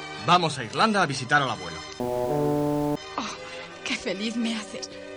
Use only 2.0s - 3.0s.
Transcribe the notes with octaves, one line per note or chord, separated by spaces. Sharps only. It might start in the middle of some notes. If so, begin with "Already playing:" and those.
Already playing: B2
D3